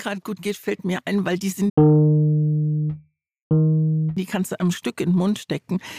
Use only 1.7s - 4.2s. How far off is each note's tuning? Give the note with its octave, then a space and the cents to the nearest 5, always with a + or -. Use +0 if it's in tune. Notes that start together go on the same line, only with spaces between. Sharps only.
D#3 -40
D#3 +15